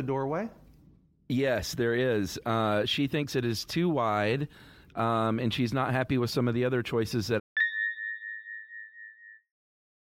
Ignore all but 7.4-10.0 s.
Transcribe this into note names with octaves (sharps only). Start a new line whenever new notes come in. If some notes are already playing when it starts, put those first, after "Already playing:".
A6 A#6